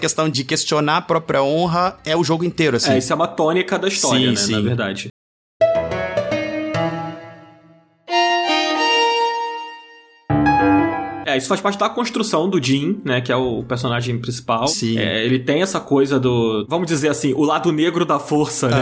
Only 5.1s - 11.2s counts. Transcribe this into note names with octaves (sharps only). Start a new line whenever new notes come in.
E5
E2
F#3
D5
D#4
E3
F4 A#5
D#4 G5
A#4 A#5
D2
G#5
G2
E4
G5